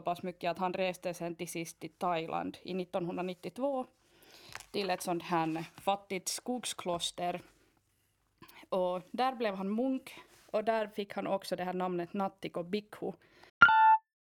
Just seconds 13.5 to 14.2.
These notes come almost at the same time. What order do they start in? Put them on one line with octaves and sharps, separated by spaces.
F6 F#6 A5